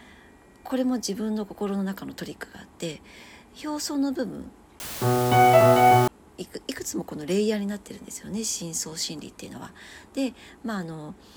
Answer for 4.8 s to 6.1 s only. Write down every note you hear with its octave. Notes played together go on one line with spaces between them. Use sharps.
B2
B2 F#5
E5
B2
F#5
B2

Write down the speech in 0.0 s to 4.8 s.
これも自分の心の中のトリックがあって表層の部分